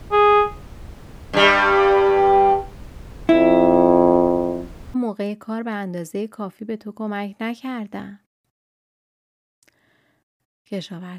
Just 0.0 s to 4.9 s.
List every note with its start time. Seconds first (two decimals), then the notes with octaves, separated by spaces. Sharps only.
0.12 G#4
1.33 G2 G3
3.29 F2 E4